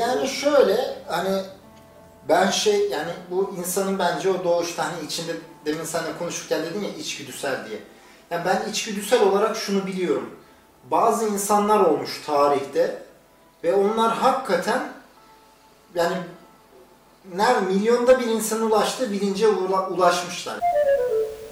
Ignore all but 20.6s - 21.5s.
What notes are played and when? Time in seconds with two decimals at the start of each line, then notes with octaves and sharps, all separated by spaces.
20.62 F5
20.74 D5
20.85 C#5
20.97 B4
21.10 A4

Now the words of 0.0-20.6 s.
Yani şöyle hani ben şey yani bu insanın bence o doğuşta hani içinde demin seninle konuşurken dedin ya içgüdüsel diye. Yani ben içgüdüsel olarak şunu biliyorum. Bazı insanlar olmuş tarihte ve onlar hakikaten yani ner milyonda bir insan ulaştığı bilince ula- ulaşmışlar.